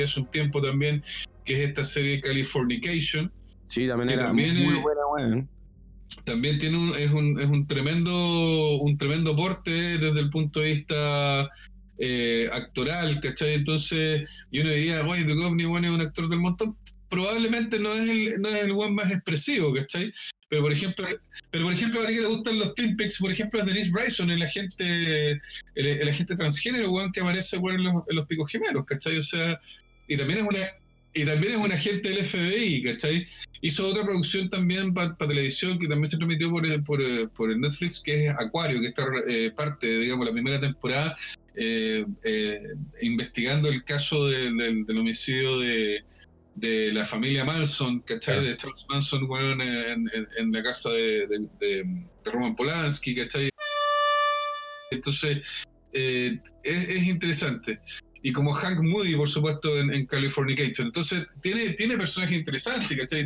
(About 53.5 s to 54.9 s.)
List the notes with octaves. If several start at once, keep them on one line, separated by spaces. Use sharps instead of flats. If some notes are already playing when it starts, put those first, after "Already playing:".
D5